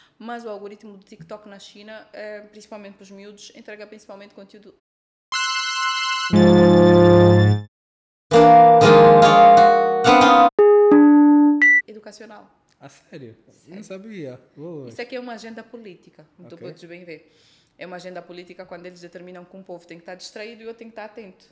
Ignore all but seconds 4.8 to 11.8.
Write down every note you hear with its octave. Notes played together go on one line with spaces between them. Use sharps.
C6 E6 F#6
G#2 F3 A6
E3 A#3 D4
D#3 F3 G#3 A#3 D4 F4
F4 G#4 C#5 D5
F#4
B3 C4 D4 F5 F#5
C#4 D#4 F4
G#4
D4
B6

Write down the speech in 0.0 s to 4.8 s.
mas o algoritmo do TikTok na China, uh, principalmente para os miúdos, entrega principalmente conteúdo